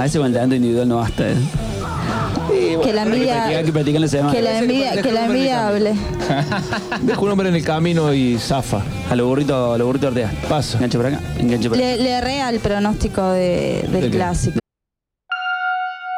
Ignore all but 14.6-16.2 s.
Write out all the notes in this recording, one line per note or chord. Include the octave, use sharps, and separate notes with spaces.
F#5 F6